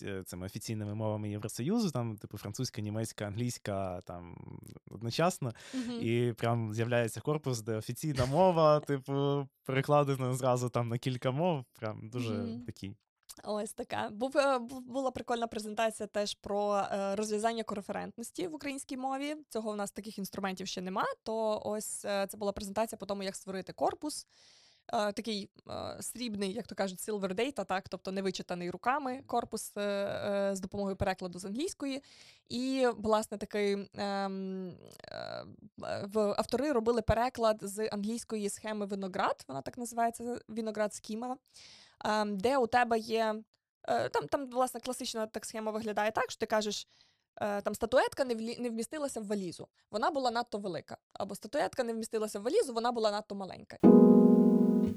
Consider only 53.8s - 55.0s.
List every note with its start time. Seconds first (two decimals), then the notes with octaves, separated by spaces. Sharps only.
53.83 F#3 G#3 A#3 B3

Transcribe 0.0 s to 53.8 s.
цими офіційними мовами Євросоюзу, там, типу, французька, німецька, англійська, там одночасно. Mm-hmm. І прям з'являється корпус, де офіційна мова, типу, перекладена зразу там на кілька мов. Прям дуже mm-hmm. такий. Ось така. Був, е, була прикольна презентація теж про е, розв'язання кореферентності в українській мові. Цього в нас таких інструментів ще нема. То ось е, це була презентація по тому, як створити корпус. Е, такий е, срібний, як то кажуть, silver data, так, тобто не вичитаний руками корпус е, з допомогою перекладу з англійської. І, власне, такий ем, автори робили переклад з англійської схеми виноград, вона так називається виноград схема, ем, де у тебе є. Там, там, власне, класична так схема виглядає так, що ти кажеш. Е, там статуетка не вмістилася в валізу, вона була надто велика. Або статуетка не вмістилася в валізу, вона була надто маленька.